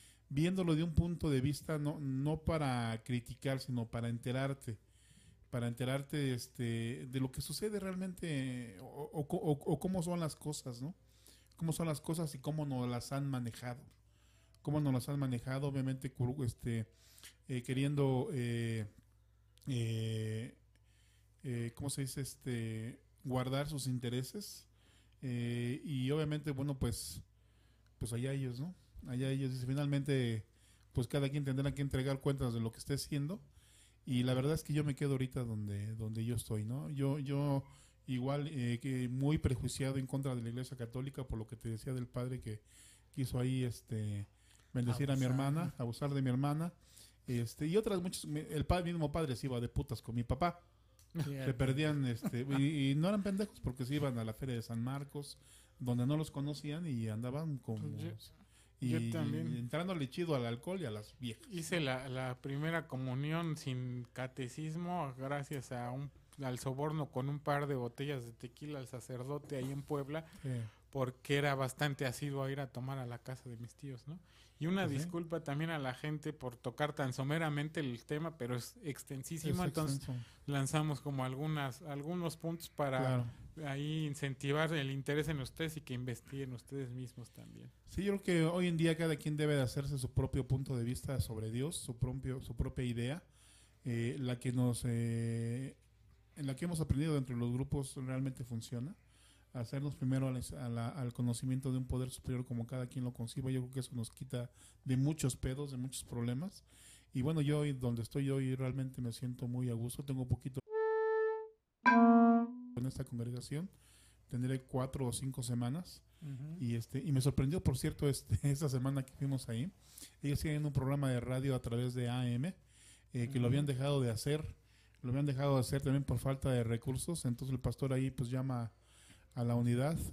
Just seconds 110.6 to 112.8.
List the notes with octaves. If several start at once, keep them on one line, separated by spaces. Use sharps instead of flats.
A4
A#3 B3 G6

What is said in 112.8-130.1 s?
en esta congregación, tendré cuatro o cinco semanas. Y este y me sorprendió, por cierto, este, esta semana que fuimos ahí. Ellos tienen un programa de radio a través de AM, eh, que lo habían dejado de hacer, lo habían dejado de hacer también por falta de recursos. Entonces el pastor ahí pues llama a la unidad.